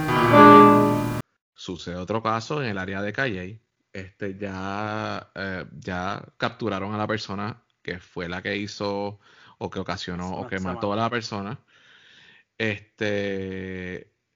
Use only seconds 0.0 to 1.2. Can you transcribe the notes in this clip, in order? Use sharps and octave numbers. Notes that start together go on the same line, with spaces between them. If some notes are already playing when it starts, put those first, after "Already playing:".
Already playing: D#3
B2
A#2
B2
G#3 D4 G#4 D5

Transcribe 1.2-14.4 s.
sucede otro caso en el área de Calle. Este ya, eh, ya capturaron a la persona que fue la que hizo o que ocasionó o que mató a la persona. Este,